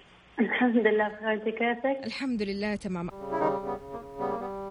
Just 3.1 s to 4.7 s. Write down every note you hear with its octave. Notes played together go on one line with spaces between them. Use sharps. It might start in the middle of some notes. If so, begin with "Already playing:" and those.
Already playing: G3
C#3
E4
D#3 G3 D#4
C#3
B3
C#3
A#3
C#3
G3 B3
A#3
G3 B3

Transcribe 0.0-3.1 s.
الحمد لله بخير. كيفك؟ الحمد لله تمام.